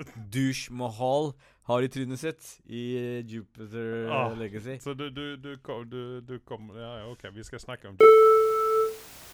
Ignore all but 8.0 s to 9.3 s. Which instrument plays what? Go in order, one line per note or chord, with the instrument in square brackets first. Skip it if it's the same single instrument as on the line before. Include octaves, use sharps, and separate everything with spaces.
[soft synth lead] A4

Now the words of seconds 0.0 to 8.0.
Douche Mahal har i trynet sitt i Jupiter Ah, Legacy. Så du, du, du, kom, du, du kom Ja, ja, OK, vi skal snakke om